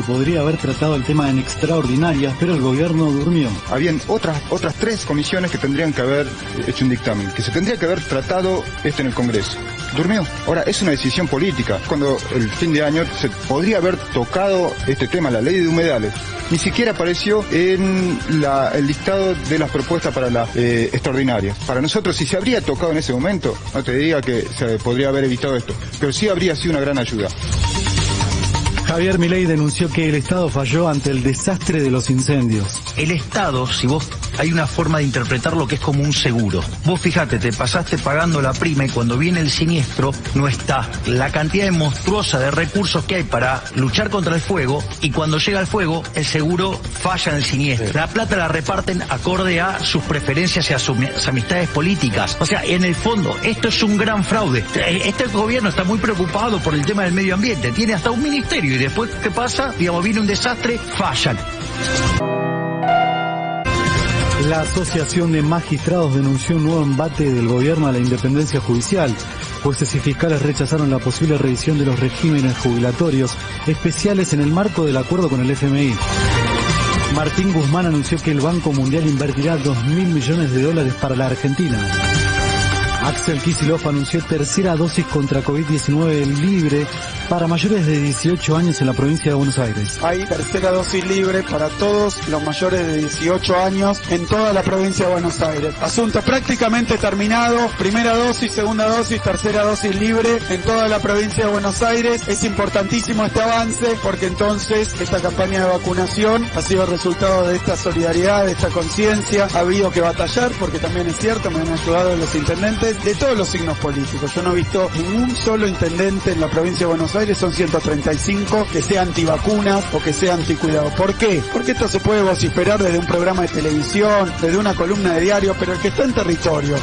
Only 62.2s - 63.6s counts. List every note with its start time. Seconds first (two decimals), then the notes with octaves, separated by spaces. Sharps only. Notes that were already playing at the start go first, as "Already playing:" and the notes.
Already playing: C3 E3 G3 D#5
62.83 F#5
62.88 F5